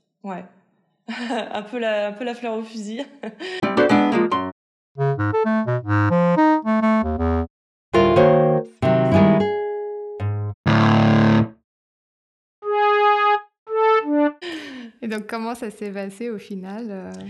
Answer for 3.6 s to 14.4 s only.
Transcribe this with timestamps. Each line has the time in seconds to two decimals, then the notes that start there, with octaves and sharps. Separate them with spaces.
3.63 G3 C4 E4
3.77 B3 D4 F#4 G4 A4 C5
3.89 G#3 B3 D4 E4
4.12 F3 G#3 A#3
4.31 F#2 C6
4.98 C#3
5.19 G#2
5.33 A4
5.45 A3
5.67 B2
5.83 G#2
6.10 F3
6.37 D#4
6.65 A3
6.82 A3
7.04 D#2
7.18 E2
7.93 D2 A2 G3 E4 F4 A#4
8.16 D#3 A#3 F#4 C5 C#5
8.82 C3 D#3 F#3
9.12 D#3 G3 G#3 B3 E4
9.40 G#4
10.20 G#2
10.67 D2 A2
12.65 G#4
13.69 A4
14.04 D4